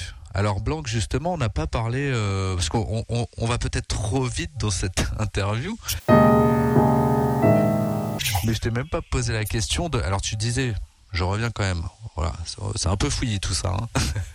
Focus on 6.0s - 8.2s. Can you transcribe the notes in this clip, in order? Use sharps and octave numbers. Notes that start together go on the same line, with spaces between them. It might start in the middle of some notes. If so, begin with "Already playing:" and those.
E1 D#2 C#3 G#3 D#5
E1 D#2 C#3 G#3
A#1 G#2 D#3 G#3 E5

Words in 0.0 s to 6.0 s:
Alors Blanc, justement, on n'a pas parlé euh, parce qu'on on, on va peut-être trop vite dans cette interview,